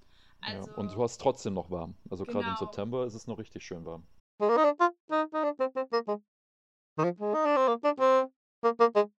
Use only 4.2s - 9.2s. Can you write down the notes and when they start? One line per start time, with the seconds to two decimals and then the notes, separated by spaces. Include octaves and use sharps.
4.41 G#3
4.49 A#3
4.57 D#4
4.64 D4
4.80 F4
5.12 D#4
5.34 D#4
5.44 D4
5.60 C4
5.76 C4
5.93 A#3
6.08 G#3
6.98 D#3
7.04 F3
7.20 G#3
7.34 D#4
7.45 D4
7.56 C4
7.68 A#3
7.84 D4
8.00 C4
8.64 A#3
8.80 A#3
8.95 G#3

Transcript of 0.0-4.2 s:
Ja. Also, Und du hast trotzdem noch warm. Also gerade im Genau. September ist es noch richtig schön warm.